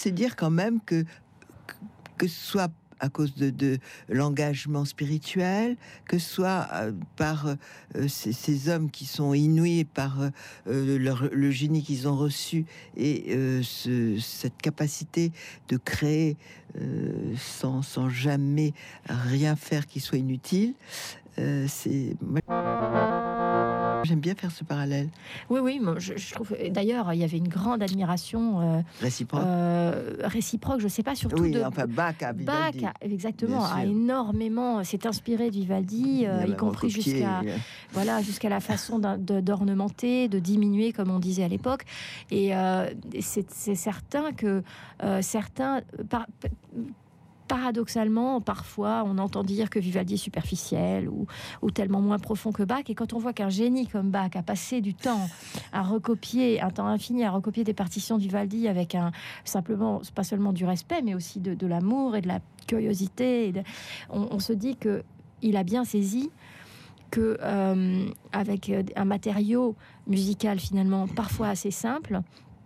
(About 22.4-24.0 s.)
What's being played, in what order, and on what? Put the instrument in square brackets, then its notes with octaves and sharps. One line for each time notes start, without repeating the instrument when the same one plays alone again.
[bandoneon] F3 A#3
A#2 A#3
A#2 A3
F3 A3
F3 A#3
F3
F3
A#2
F3
A#2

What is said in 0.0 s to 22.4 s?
se dire quand même que que ce soit à cause de, l'engagement spirituel, que ce soit euh, par euh, ces, hommes qui sont inouïs par euh, le génie qu'ils ont reçu et cette capacité de créer sans, sans jamais rien faire qui soit inutile. Euh, c'est moi